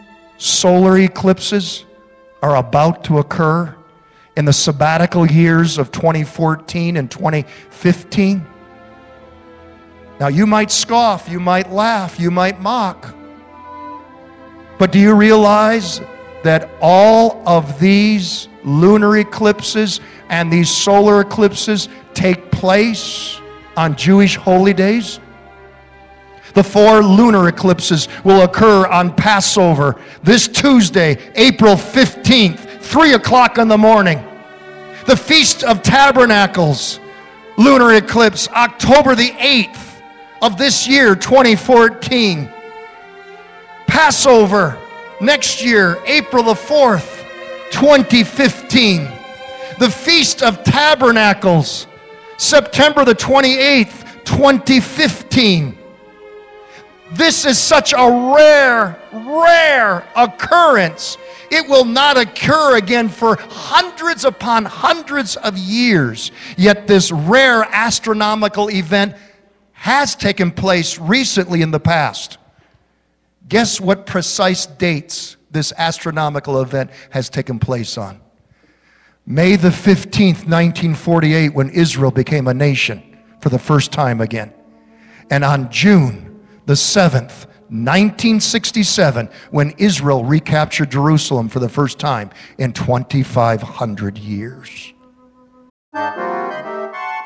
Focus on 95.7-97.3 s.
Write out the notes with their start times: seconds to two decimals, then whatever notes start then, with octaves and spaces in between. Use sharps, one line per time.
95.95 G#2 D4 D#4 A5 G6
96.16 F3 G3 A#3 C4 F4 F#4
96.50 D2 D#5 B5 C6 G6
96.64 A3 D#4 G4 E5
96.93 F#5 A5 C6 C#6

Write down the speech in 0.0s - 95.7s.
solar eclipses are about to occur in the sabbatical years of 2014 and 2015? Now, you might scoff, you might laugh, you might mock. But do you realize that all of these lunar eclipses and these solar eclipses take place on Jewish holy days. The four lunar eclipses will occur on Passover this Tuesday, April 15th, 3 o'clock in the morning. The Feast of Tabernacles, lunar eclipse, October the 8th of this year, 2014. Passover next year, April the 4th, 2015. The Feast of Tabernacles, September the 28th, 2015. This is such a rare, rare occurrence. It will not occur again for hundreds upon hundreds of years. Yet, this rare astronomical event has taken place recently in the past. Guess what precise dates this astronomical event has taken place on? May the 15th, 1948, when Israel became a nation for the first time again. And on June the 7th, 1967, when Israel recaptured Jerusalem for the first time in 2,500 years.